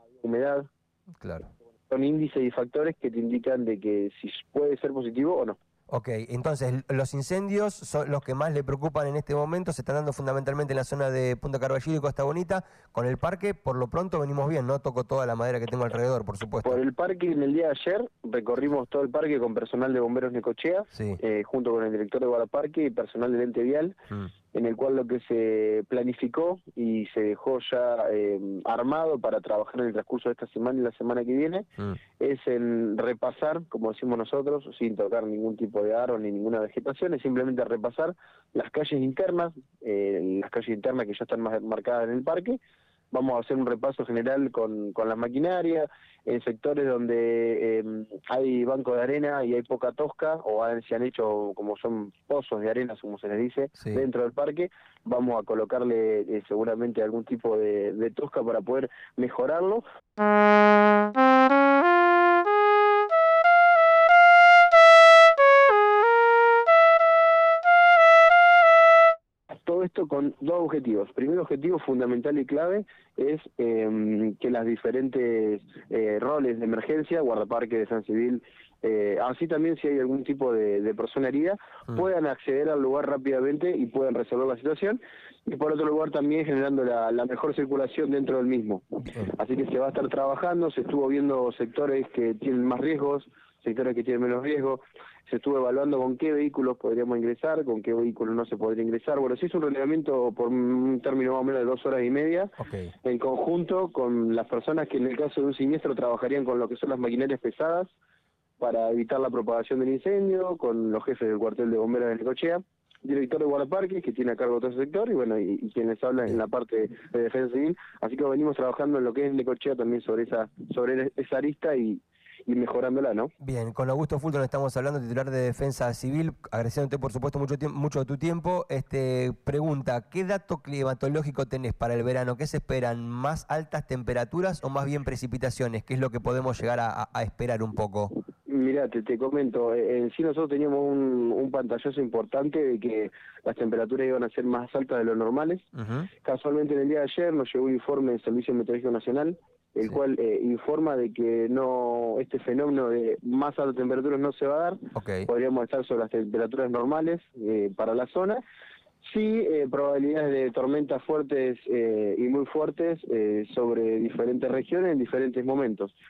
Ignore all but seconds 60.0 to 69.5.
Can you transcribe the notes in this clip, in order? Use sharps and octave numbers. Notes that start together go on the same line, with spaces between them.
G#3
C4
C#4
F4
G#4
E5
F5
E5
F5
E5
C#5
G#4
A#4
E5
E5
F5
E5
F5
E5